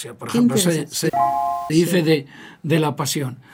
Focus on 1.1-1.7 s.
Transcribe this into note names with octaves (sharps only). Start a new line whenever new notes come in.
F5 G#5 C6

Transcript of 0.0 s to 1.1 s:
sea, por ejemplo, se,